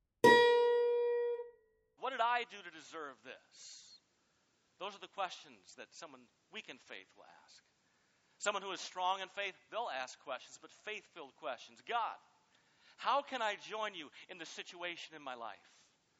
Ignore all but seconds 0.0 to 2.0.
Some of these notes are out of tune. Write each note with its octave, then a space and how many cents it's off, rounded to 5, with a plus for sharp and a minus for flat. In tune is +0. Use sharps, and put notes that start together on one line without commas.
A#4 +45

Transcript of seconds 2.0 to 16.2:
What did I do to deserve this? Those are the questions that someone weak in faith will ask. Someone who is strong in faith, they'll ask questions, but faith filled questions. God, how can I join you in the situation in my life?